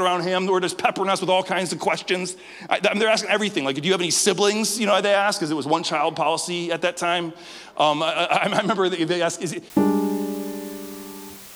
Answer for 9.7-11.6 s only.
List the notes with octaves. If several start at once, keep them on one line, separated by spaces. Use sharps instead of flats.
G3 G#3 D4